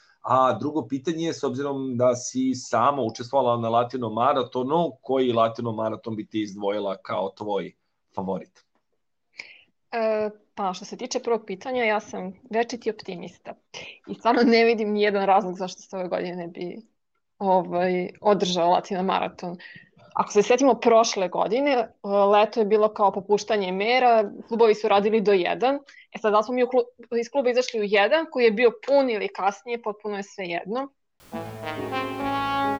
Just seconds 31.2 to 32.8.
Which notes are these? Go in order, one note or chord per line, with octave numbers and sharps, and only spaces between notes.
A2 E3
D#3
G#3 C#4 F#4
C4
A1 C#4
G#3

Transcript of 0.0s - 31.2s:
A drugo pitanje je, s obzirom da si sama učestvovala na Latino maratonu, koji Latino maraton bi ti izdvojila kao tvoj favorit? E, Pa što se tiče prvog pitanja, ja sam večiti optimista i stvarno ne vidim ni jedan razlog zašto se ove godine ne bi ovaj, održao Latina maraton. Ako se setimo prošle godine, leto je bilo kao popuštanje mera, klubovi su radili do 1, e sad da smo mi klub, iz kluba izašli u 1, koji je bio pun ili kasnije, potpuno je sve jedno.